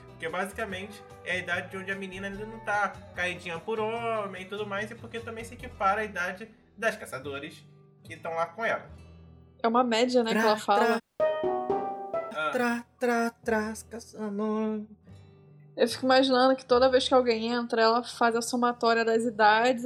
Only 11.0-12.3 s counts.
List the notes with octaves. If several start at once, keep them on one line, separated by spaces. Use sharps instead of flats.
D#5
F#4
G4
E5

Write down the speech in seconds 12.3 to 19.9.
Tra, tra, tra, tra, caçando. Eu fico imaginando que toda vez que alguém entra, ela faz a somatória das idades,